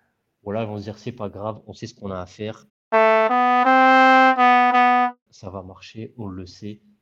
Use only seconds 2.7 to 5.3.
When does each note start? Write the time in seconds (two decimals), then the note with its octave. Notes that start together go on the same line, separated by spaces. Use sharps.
2.93 A3
3.29 B3
3.65 C4
4.37 B3
4.73 B3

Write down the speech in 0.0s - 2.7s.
Voilà, ils vont se dire, c'est pas grave, on sait ce qu'on a à faire,